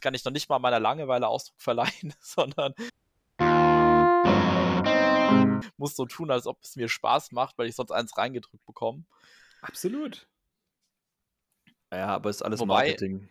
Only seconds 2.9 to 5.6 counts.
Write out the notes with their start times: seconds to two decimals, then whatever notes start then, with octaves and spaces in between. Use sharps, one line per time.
3.41 D#2 F4
4.25 G1 F2 G#2 F#3
4.86 C4 D#4
5.28 G#2 C3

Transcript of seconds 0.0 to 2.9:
kann ich noch nicht mal meiner Langeweile Ausdruck verleihen, sondern